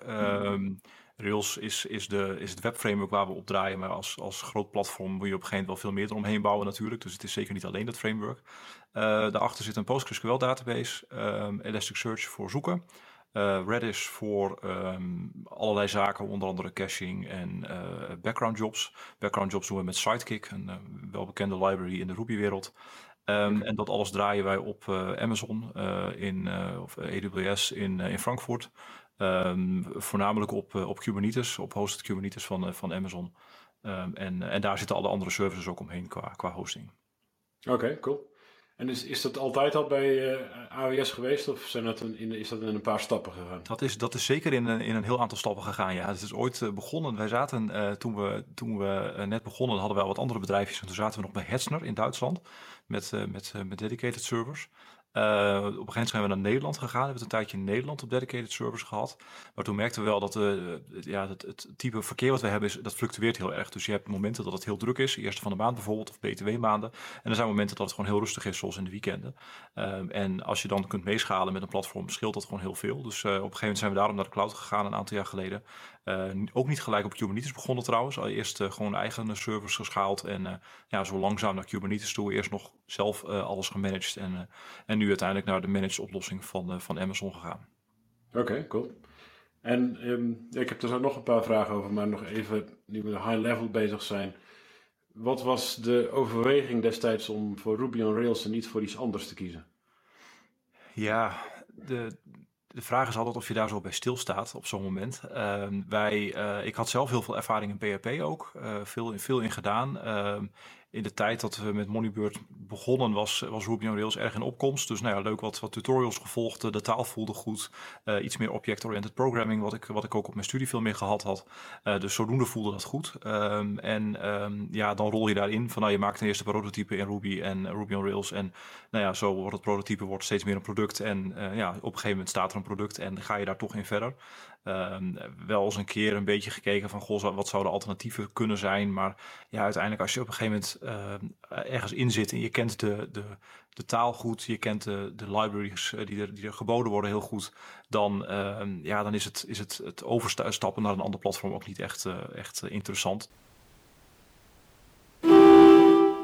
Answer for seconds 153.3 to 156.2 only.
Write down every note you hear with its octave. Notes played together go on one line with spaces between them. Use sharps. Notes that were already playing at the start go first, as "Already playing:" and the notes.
E4 G4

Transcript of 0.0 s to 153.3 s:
Um, Rails is, is, de, is het webframework waar we op draaien. Maar als, als groot platform moet je op een gegeven moment wel veel meer eromheen bouwen natuurlijk. Dus het is zeker niet alleen dat framework. Uh, daarachter zit een PostgreSQL database. Um, Elasticsearch voor zoeken. Uh, Redis voor allerlei zaken, onder andere caching en background jobs. Background jobs doen we met Sidekick, een welbekende library in de Ruby-wereld. Um, en dat alles draaien wij op uh, Amazon uh, in, uh, of AWS in, in Frankfurt. Um, voornamelijk op, op Kubernetes, op hosted Kubernetes van, van Amazon. Um, en, en daar zitten alle andere services ook omheen qua, qua hosting. Oké, okay, cool. En is, is dat altijd al bij uh, AWS geweest of zijn dat een, in, is dat in een paar stappen gegaan? Dat is, dat is zeker in in een heel aantal stappen gegaan, ja. Het is ooit uh, begonnen, wij zaten uh, toen we, toen we net begonnen, hadden we al wat andere bedrijfjes. En toen zaten we nog bij Hetzner in Duitsland met, met, met dedicated servers. Uh, op een gegeven moment zijn we naar Nederland gegaan. We hebben een tijdje in Nederland op dedicated servers gehad. Maar toen merkten we wel dat uh, ja, het, het, type verkeer wat we hebben, is, dat fluctueert heel erg. Dus je hebt momenten dat het heel druk is, eerste van de maand bijvoorbeeld, of BTW-maanden. En er zijn momenten dat het gewoon heel rustig is, zoals in de weekenden. Uh, en als je dan kunt meeschalen met een platform, scheelt dat gewoon heel veel. Dus op een gegeven moment zijn we daarom naar de cloud gegaan een aantal jaar geleden. ook niet gelijk op Kubernetes begonnen trouwens. Al eerst gewoon eigen servers geschaald en ja, zo langzaam naar Kubernetes toe. Eerst nog zelf alles gemanaged en, en nu uiteindelijk naar de managed oplossing van, uh, van Amazon gegaan. Oké, cool. En um, ik heb er zo nog een paar vragen over, maar nog even, nu we high level bezig zijn. Wat was de overweging destijds om voor Ruby on Rails en niet voor iets anders te kiezen? Ja, de, de vraag is altijd of je daar zo bij stilstaat op zo'n moment. Uh, wij, uh, ik had zelf heel veel ervaring in PHP ook, uh, veel, veel in gedaan. In de tijd dat we met Moneybird begonnen was, was Ruby on Rails erg in opkomst. Dus nou ja, leuk wat, wat tutorials gevolgd. De taal voelde goed. Uh, iets meer object-oriented programming, wat ik, wat ik ook op mijn studie veel meer gehad had. Uh, dus zodoende voelde dat goed. Um, en um, ja, dan rol je daarin van nou, je maakt een eerste prototype in Ruby en Ruby on Rails. En nou ja, zo wordt het prototype wordt steeds meer een product. En ja, op een gegeven moment staat er een product en ga je daar toch in verder. Um, wel eens een keer een beetje gekeken van, goh, wat zouden alternatieven kunnen zijn. Maar ja, uiteindelijk als je op een gegeven moment uh, ergens in zit en je kent de, de, de taal goed, je kent de, de libraries uh, die, er, die er geboden worden heel goed, dan, uh, ja, dan is, het, is het, het overstappen naar een ander platform ook niet echt, uh, echt interessant.